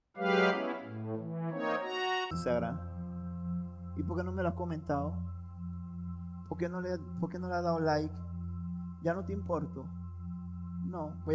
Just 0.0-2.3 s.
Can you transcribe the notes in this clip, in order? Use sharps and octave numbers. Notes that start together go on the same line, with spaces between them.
F#3 G#3 G4 B4 F5
B3 C#4 E4
A2
E3
A#3 C4 D#4 C#5
F#4 A#5